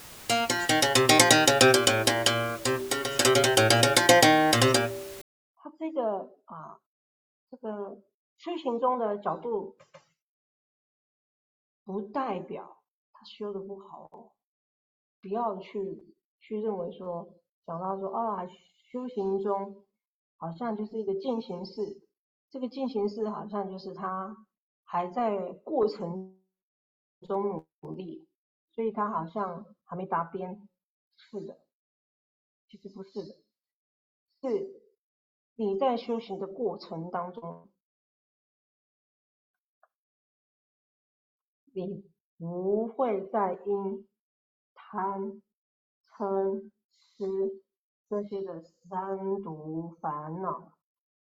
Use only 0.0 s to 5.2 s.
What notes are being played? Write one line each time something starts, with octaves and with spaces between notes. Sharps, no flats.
A#3
F3
D#3
C#3
C3
D#3
F3
D#3
C#3
C3
A#2
A2
A#2
A#2
C3
C#3
C#3
A#2
C3
C#3
C3
A2
A#2
C#3
F3
F3
D#3
A#2
C3
A#2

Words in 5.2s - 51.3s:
他这个啊，这个修行中的角度，不代表他修的不好哦，不要去。去认为说，讲到说啊，修行中好像就是一个进行式，这个进行式好像就是他还在过程中努力，所以他好像还没达边。是的，其实不是的，是你在修行的过程当中，你不会再因贪。嗔痴这些的三毒烦恼，